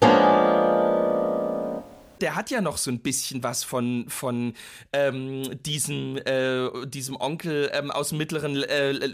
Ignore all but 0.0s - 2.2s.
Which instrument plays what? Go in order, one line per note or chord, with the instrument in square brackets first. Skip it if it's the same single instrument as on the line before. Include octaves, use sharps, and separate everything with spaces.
[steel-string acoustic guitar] F3 G#3 A#3 B3 C#4 D4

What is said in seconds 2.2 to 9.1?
der hat ja noch so ein bisschen was von von ähm, diesem äh, diesem Onkel ähm, aus dem mittleren äh,